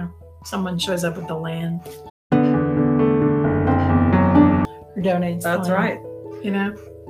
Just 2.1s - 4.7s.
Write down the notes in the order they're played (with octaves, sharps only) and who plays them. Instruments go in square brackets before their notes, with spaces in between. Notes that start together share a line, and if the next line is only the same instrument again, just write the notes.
[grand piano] D3 [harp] B3
[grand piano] E2
D3
A3
D3
F#1
[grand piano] F#1 [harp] C4
[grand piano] E2
F#3
[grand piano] E2 [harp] D4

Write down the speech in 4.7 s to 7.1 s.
or donates. That's land, right. You know,